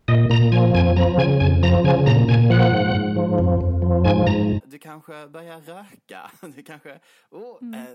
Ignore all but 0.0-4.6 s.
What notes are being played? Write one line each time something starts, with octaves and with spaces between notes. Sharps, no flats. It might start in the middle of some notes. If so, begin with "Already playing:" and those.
A#2 D#5
A#2 A#5
F3 G#5
F2 G#5
F3 A#5
C#3 G#5
F2 G#5
F3 A#5
C#3 G#5
A#2 A#5
A#2 G#5
F3 F#5
G#2
G#2
F3
F2
F2
F3
G#2 G#5
G#2 A#5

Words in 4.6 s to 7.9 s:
du kanske börjar röka, du kanske oh, eh,